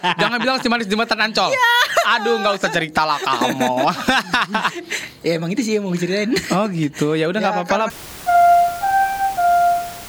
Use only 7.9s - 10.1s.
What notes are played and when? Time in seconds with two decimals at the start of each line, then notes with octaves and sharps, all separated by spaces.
8.28 F5
8.82 G5
9.38 F5